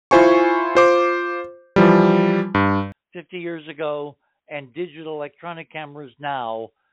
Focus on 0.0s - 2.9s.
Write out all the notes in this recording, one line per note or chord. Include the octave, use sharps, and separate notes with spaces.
E4 F4 C5 G#5 C#6
F4 C5 D6
E3 F3 G3
G2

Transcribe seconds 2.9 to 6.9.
50 years ago and digital electronic cameras now